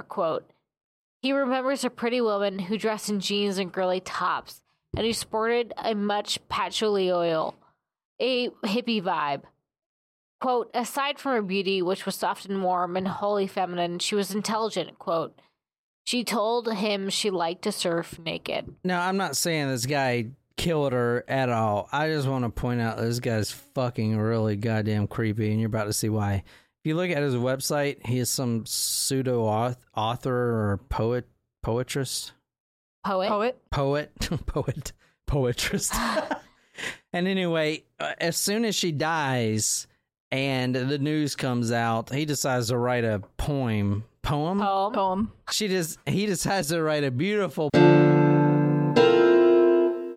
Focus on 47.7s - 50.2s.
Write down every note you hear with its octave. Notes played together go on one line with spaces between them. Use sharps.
D3 F3 B3
C4 E4 F4 A4 A#4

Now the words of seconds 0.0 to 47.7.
Quote, he remembers a pretty woman who dressed in jeans and girly tops and who sported a much patchouli oil, a hippie vibe. Quote, aside from her beauty, which was soft and warm and wholly feminine, she was intelligent, quote. She told him she liked to surf naked. Now, I'm not saying this guy killed her at all. I just want to point out this guy's fucking really goddamn creepy, and you're about to see why. If you look at his website, he is some pseudo author or poet, poetress, Poet. Poet. poet, poet, poetress. and anyway, uh, as soon as she dies and the news comes out, he decides to write a poem. Poem? Poem. Poem. she just he decides to write a beautiful